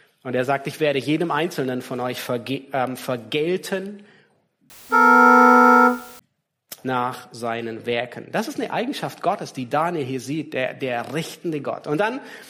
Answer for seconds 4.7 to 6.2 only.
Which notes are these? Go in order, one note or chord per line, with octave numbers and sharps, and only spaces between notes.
B3 A4 A#4